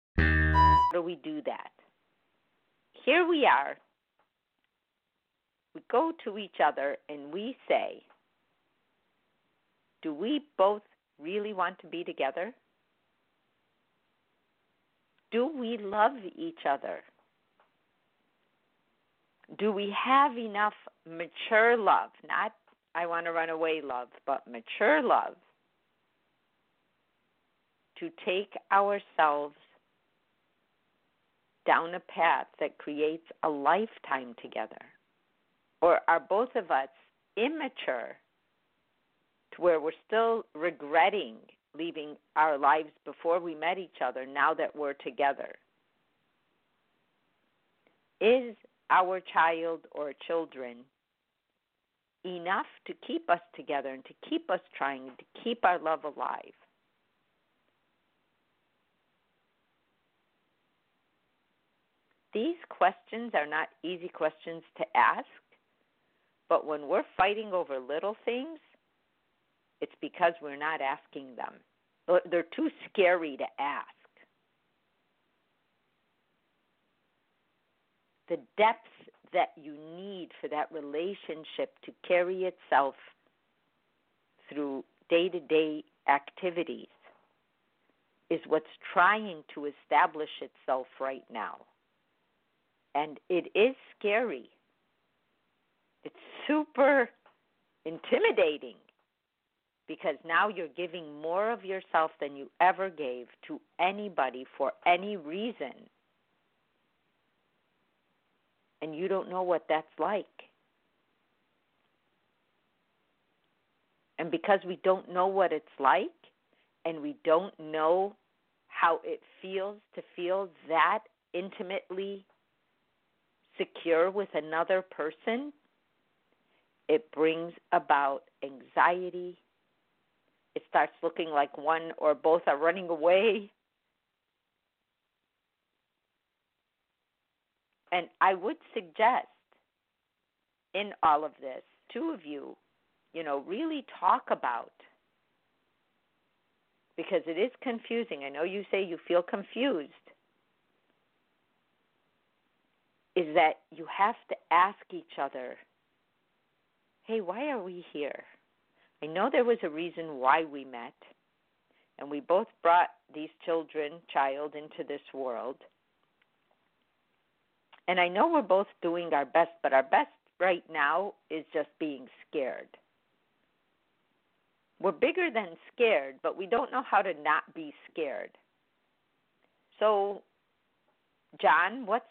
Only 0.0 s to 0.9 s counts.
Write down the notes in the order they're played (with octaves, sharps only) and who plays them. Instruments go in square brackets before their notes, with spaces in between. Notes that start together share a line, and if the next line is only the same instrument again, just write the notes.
[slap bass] D#2
[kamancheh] B5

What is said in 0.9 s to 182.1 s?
do we do that? Here we are. We go to each other and we say, Do we both really want to be together? Do we love each other? Do we have enough mature love? Not I want to run away love, but mature love to take ourselves down a path that creates a lifetime together? Or are both of us immature to where we're still regretting leaving our lives before we met each other now that we're together? Is our child or children enough to keep us together and to keep us trying to keep our love alive? These questions are not easy questions to ask, but when we're fighting over little things, it's because we're not asking them. They're too scary to ask. The depth that you need for that relationship to carry itself through day to day activities is what's trying to establish itself right now. And it is scary. It's super intimidating because now you're giving more of yourself than you ever gave to anybody for any reason. And you don't know what that's like. And because we don't know what it's like and we don't know how it feels to feel that intimately secure with another person, it brings about anxiety. It starts looking like one or both are running away. And I would suggest in all of this, two of you, you know, really talk about because it is confusing. I know you say you feel confused is that you have to ask each other, hey, why are we here? I know there was a reason why we met, and we both brought these children, child, into this world. And I know we're both doing our best, but our best right now is just being scared. We're bigger than scared, but we don't know how to not be scared. So John, what's